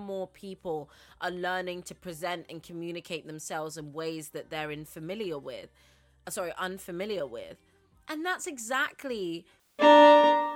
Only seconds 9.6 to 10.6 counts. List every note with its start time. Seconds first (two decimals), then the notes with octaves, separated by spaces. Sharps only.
9.79 D4 A#5